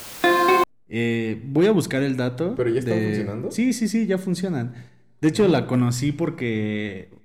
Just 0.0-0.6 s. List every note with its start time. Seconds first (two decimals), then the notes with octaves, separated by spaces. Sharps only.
0.24 F4 C5
0.48 F#4